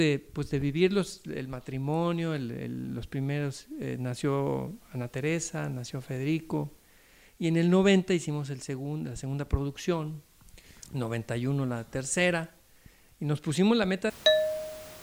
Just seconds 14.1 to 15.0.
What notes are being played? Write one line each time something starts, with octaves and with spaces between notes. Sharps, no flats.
D#5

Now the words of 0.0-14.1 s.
de, pues, de vivir los, el matrimonio, el, los primeros. Eh, nació Ana Teresa, nació Federico. Y en el 90 hicimos el segundo, la segunda producción, 91 la tercera, y nos pusimos la meta